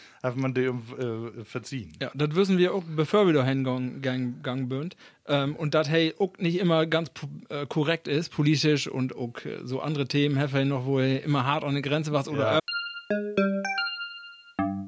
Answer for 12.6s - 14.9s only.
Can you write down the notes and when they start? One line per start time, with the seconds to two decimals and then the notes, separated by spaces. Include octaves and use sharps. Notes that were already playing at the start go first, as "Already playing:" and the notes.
12.68 F6
13.10 G#3
13.37 G3
13.65 G5
13.78 F6
14.59 G2